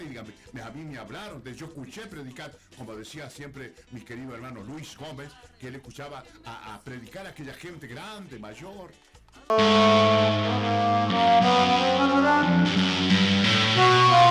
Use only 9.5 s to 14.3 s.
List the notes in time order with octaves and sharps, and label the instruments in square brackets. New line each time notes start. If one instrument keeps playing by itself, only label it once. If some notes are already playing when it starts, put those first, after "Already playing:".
Already playing: [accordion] A3
[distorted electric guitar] G#2
[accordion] A#3
B3
A#3
A3
[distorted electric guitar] F#2 [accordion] A#3
[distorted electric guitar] F#2 [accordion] B3
[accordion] B3
C4
C#4
C4
C#4
D4
[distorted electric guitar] F2
G2
F#2
G2
A2
[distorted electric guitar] B2 [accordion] F#4
[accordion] F4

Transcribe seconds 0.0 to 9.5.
y díganme, a mí me hablaron, de yo escuché predicar, como decía siempre mi querido hermano Luis Gómez, que él escuchaba a, predicar a aquella gente grande, mayor.